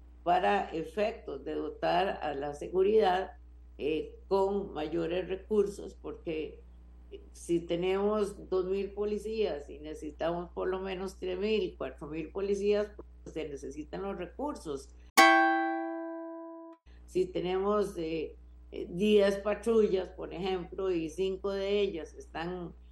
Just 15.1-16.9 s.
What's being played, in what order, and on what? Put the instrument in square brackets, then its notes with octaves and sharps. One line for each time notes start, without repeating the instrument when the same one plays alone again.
[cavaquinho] E4 G5 C#6